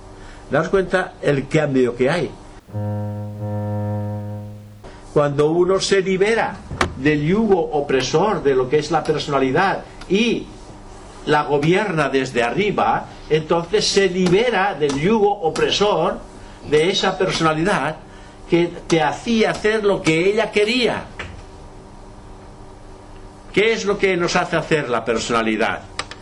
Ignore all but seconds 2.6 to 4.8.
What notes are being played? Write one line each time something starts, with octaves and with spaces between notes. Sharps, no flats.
G#2
G#2